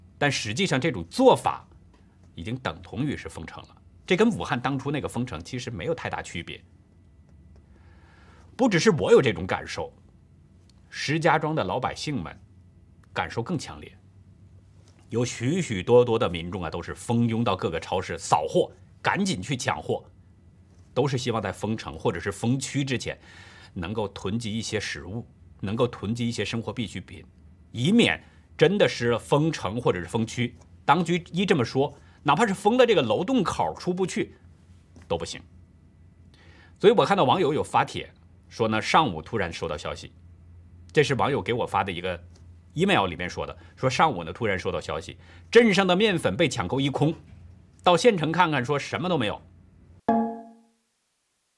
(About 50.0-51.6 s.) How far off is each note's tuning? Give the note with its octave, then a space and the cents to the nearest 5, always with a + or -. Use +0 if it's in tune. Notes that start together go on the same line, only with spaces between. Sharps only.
A#3 -35 C#4 +0 G#5 +0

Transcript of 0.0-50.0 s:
但实际上这种做法已经等同于是封城了。这跟武汉当初那个封城其实没有太大区别。不只是我有这种感受，石家庄的老百姓们感受更强烈。有许许多多的民众啊，都是蜂拥到各个超市扫货，赶紧去抢货，都是希望在封城或者是封区之前，能够囤积一些食物，能够囤积一些生活必需品。以免真的是封城或者是封区，当局一这么说，哪怕是封的这个楼洞口出不去都不行。所以我看到网友有发帖说呢，上午突然收到消息，这是网友给我发的一个 email 里面说的，说上午呢突然收到消息，镇上的面粉被抢购一空，到县城看看说什么都没有。